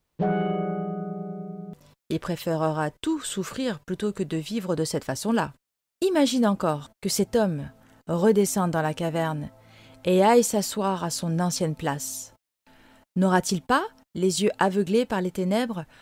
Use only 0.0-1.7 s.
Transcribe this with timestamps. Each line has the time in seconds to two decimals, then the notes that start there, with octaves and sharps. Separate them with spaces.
0.19 E3 F3 G3 G#4 D#5 F#5